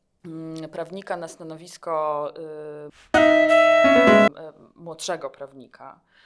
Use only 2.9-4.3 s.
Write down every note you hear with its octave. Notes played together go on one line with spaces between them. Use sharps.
D#4 E5 F#5
E5
C#4
B3
G#3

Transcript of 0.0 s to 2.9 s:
mm, prawnika na stanowisko y,